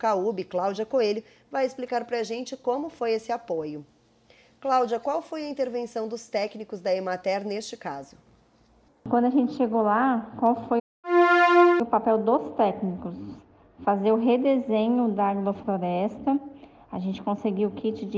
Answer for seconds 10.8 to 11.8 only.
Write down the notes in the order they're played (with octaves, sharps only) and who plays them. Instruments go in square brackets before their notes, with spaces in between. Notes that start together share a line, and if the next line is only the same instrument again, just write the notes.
[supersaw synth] F4